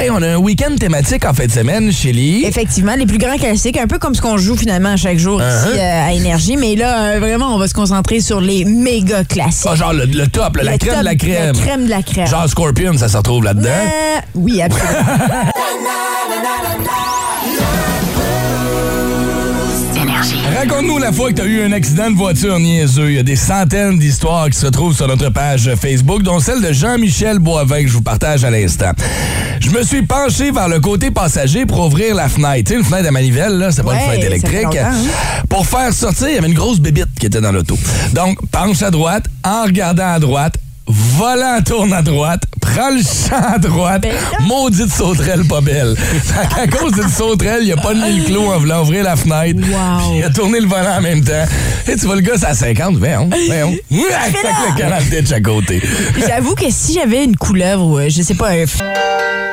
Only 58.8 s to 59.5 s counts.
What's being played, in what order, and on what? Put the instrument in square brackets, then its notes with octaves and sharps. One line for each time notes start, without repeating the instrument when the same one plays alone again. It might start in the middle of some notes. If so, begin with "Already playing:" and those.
Already playing: [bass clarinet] G3 [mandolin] G4
[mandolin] A#4
G4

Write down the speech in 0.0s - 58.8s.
Hey, on a un week-end thématique en fin de semaine chez Lee. Effectivement, les plus grands classiques, un peu comme ce qu'on joue finalement à chaque jour Uh-huh. ici euh, à Énergie, mais là, euh, vraiment, on va se concentrer sur les méga classiques. Ah, genre le, le top, là, la crème top, de la crème. La crème de la crème. Genre Scorpion, ça se retrouve là-dedans. Euh, oui, absolument. Raconte-nous la fois que tu as eu un accident de voiture niaiseux. Il y a des centaines d'histoires qui se retrouvent sur notre page Facebook, dont celle de Jean-Michel Boivin que je vous partage à l'instant. Je me suis penché vers le côté passager pour ouvrir la fenêtre. Tu sais, une fenêtre à manivelle, là, c'est pas Ouais, une fenêtre électrique. hein? Pour faire sortir, il y avait une grosse bébite qui était dans l'auto. Donc, penche à droite, en regardant à droite, volant tourne à droite, prends le champ à droite, Ben maudite sauterelle pas belle. à cause d'une sauterelle, il a pas mis le clou en voulant ouvrir la fenêtre. Wow. Il a tourné le volant en même temps. Et tu vois le gars, c'est à 50, voyons, voyons. Avec le canal ditch à côté. J'avoue que si j'avais une couleuvre ou euh, je sais pas, un-